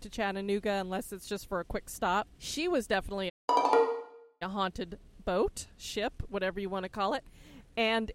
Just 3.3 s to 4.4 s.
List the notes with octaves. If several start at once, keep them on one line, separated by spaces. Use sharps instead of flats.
B5
G5
A5
A#4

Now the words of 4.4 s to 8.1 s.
a haunted boat, ship, whatever you want to call it. And